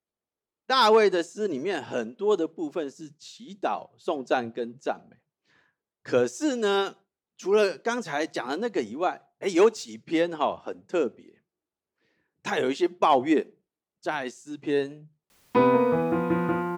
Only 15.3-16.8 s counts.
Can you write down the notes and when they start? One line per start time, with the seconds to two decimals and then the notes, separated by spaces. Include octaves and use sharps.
15.55 C3 B3 B4
15.74 A#3
15.92 E3
16.12 F3
16.30 F3
16.49 F3